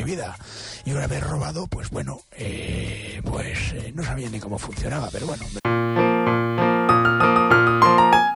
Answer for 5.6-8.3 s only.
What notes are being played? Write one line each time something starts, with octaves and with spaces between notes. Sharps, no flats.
A#2
F3 A#3
A#2
F3 A#3
A#2 D#6
F6
F3 A#3 D#6
D#6
A#2 F6
D#6
F3 A#3 C6
A#5
G#5